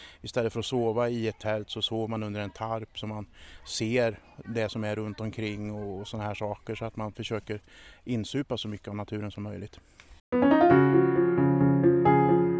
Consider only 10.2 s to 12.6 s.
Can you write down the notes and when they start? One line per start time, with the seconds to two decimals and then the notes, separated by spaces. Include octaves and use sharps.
10.32 B3
10.42 C#4
10.51 D#4
10.61 F4
10.70 C#3 F#4
10.93 F3 F#4
11.16 F3
11.37 C#3
11.60 C#3
11.83 F3
12.05 C#3 G#4
12.29 F3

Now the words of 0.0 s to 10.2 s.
istället för att sova i ett tält så sover man under en tarp så man ser det som är runt omkring och sådana här saker så att man försöker insupa så mycket av naturen som möjligt.